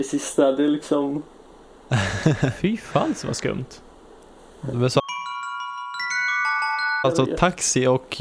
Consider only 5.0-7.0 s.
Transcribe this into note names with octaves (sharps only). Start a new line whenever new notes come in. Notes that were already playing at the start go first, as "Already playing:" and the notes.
Already playing: C#6
B5 D7
F6
F6
B5
B5
F6
B6
F#6 C#7
D6
A5
A5
F#6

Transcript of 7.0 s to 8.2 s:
alltså taxi och